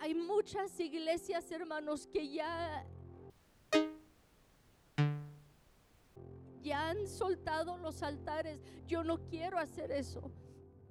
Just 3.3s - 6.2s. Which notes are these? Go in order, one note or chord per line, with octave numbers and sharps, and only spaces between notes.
D#4 G#4 D#5
D3